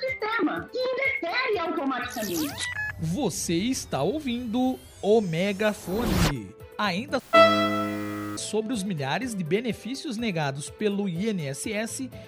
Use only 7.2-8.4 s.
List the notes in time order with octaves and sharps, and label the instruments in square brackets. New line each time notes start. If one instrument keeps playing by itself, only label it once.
[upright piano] G#2 [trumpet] E5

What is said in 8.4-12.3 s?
sobre os milhares de benefícios negados pelo INSS,